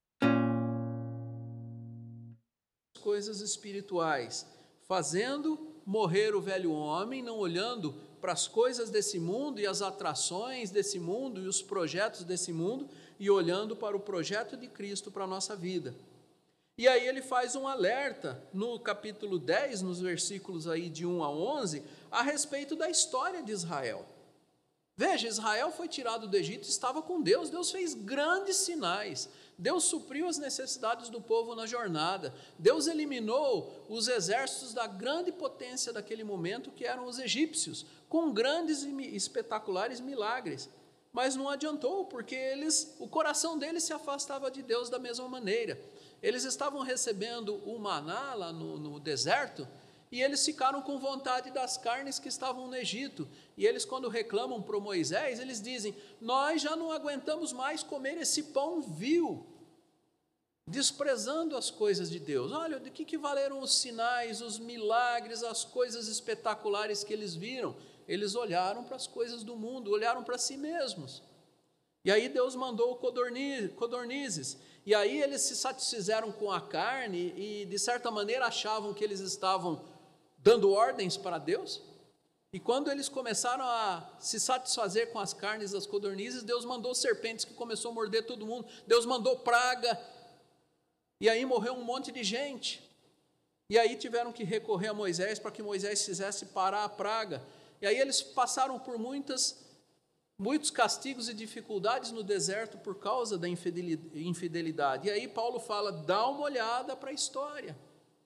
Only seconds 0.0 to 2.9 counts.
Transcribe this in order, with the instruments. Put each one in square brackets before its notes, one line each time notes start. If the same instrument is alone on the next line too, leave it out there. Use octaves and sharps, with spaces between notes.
[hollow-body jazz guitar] A#2 C#4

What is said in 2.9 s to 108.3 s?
coisas espirituais, fazendo morrer o velho homem, não olhando para as coisas desse mundo e as atrações desse mundo e os projetos desse mundo, e olhando para o projeto de Cristo para a nossa vida. E aí ele faz um alerta no capítulo 10, nos versículos aí de 1 a 11, a respeito da história de Israel. Veja, Israel foi tirado do Egito, estava com Deus, Deus fez grandes sinais, Deus supriu as necessidades do povo na jornada, Deus eliminou os exércitos da grande potência daquele momento, que eram os egípcios, com grandes e espetaculares milagres. Mas não adiantou, porque eles, o coração deles se afastava de Deus da mesma maneira. Eles estavam recebendo o maná lá no, no deserto, e eles ficaram com vontade das carnes que estavam no Egito. E eles, quando reclamam para Moisés, eles dizem: Nós já não aguentamos mais comer esse pão vil, desprezando as coisas de Deus. Olha, de que, que valeram os sinais, os milagres, as coisas espetaculares que eles viram? Eles olharam para as coisas do mundo, olharam para si mesmos. E aí Deus mandou codornizes. E aí eles se satisfizeram com a carne e, de certa maneira, achavam que eles estavam dando ordens para Deus. E quando eles começaram a se satisfazer com as carnes das codornizes, Deus mandou serpentes que começou a morder todo mundo. Deus mandou praga. E aí morreu um monte de gente. E aí tiveram que recorrer a Moisés para que Moisés fizesse parar a praga. E aí eles passaram por muitas muitos castigos e dificuldades no deserto por causa da infidelidade. E aí Paulo fala: dá uma olhada para a história.